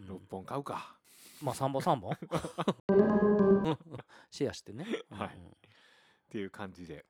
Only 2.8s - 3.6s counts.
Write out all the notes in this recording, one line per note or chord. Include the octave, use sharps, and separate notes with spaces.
G3
G#3
G#3
G3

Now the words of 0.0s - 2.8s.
うん。6本買うか。まあ3本3本？